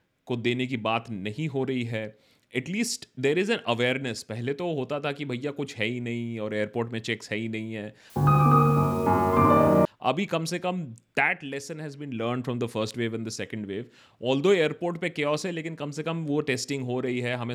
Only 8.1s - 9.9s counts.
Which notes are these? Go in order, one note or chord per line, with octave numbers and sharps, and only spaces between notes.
D2
D#6
D6
A#3
D#6
F#2
F#2
C6
D#2 D6
D5
D#5
F#3